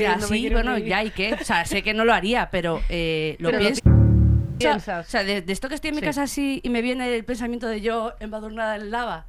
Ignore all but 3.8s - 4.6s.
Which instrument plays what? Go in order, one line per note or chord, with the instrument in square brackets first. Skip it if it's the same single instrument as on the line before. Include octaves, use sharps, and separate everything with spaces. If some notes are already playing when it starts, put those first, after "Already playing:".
[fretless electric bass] D2 A2 C3 F#3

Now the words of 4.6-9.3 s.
piensas. o sea, de, de esto que estoy en mi Sí. casa así y me viene el pensamiento de yo embadurnada en lava.